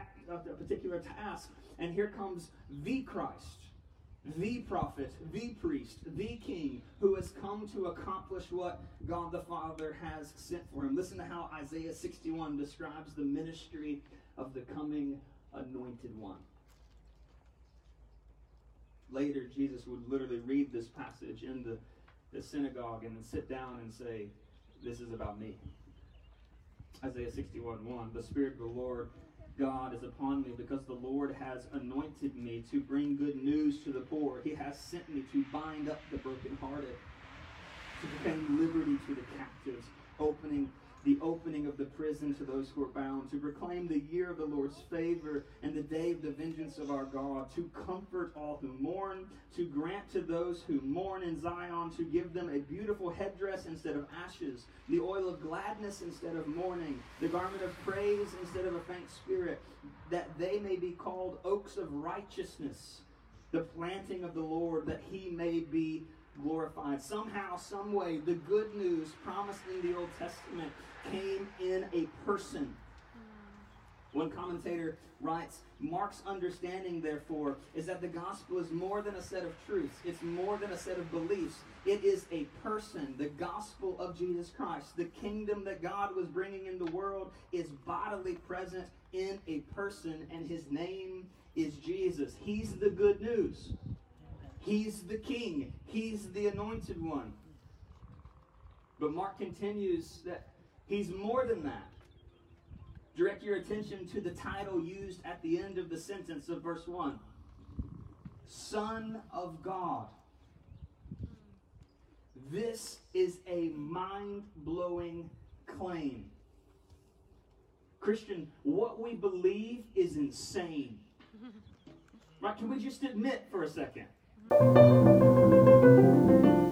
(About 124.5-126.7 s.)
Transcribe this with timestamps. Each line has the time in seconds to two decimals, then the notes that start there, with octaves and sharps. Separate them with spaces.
124.51 D5
124.60 B2 C5
124.76 B2 D5
124.91 C5
125.01 C2 D5
125.21 B2 C5
125.36 C5
125.42 C2
125.52 C5
125.62 B2 C5
125.82 C3 B4
125.97 G4
126.03 F3
126.13 D4
126.24 C2 C4
126.43 F3 D4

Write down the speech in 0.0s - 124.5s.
a particular task. And here comes the Christ the prophet, the priest, the king who has come to accomplish what God the Father has sent for him. Listen to how Isaiah 61 describes the ministry of the coming anointed one. Later, Jesus would literally read this passage in the, the synagogue and then sit down and say, This is about me. Isaiah 61 1 The Spirit of the Lord God is upon me because the Lord has anointed me to bring good news to the poor. He has sent me to bind up the brokenhearted, to proclaim liberty to the captives, opening the opening of the prison to those who are bound, to proclaim the year of the Lord's favor and the day of the vengeance of our God, to comfort all who mourn, to grant to those who mourn in Zion, to give them a beautiful headdress instead of ashes, the oil of gladness instead of mourning, the garment of praise instead of a faint spirit, that they may be called oaks of righteousness, the planting of the Lord, that he may be glorified. Somehow, some way, the good news promised in the Old Testament came in a person. One commentator writes Mark's understanding, therefore, is that the gospel is more than a set of truths. It's more than a set of beliefs. It is a person. The gospel of Jesus Christ, the kingdom that God was bringing in the world, is bodily present in a person, and his name is Jesus. He's the good news. He's the king, he's the anointed one. But Mark continues that he's more than that. Direct your attention to the title used at the end of the sentence of verse 1 Son of God. This is a mind blowing claim. Christian, what we believe is insane. Right? Can we just admit for a second?